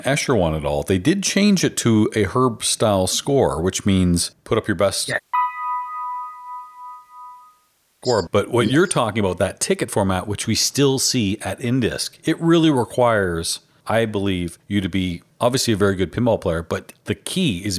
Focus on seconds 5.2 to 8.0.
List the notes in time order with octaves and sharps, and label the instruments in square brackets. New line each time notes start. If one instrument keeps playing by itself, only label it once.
[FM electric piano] B5 D#6